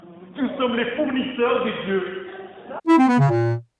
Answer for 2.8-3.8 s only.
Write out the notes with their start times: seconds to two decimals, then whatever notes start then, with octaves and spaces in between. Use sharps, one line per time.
2.87 E4
2.98 C4
3.08 B3
3.19 C#3
3.29 A#2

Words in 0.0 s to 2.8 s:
Nous sommes les fournisseurs des dieux.